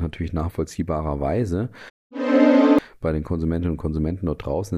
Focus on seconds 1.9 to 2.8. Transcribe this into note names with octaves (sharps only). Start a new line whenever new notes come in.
B3 C#4 D4 A4 C5 D#5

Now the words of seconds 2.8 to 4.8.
bei den Konsumentinnen und Konsumenten dort draußen.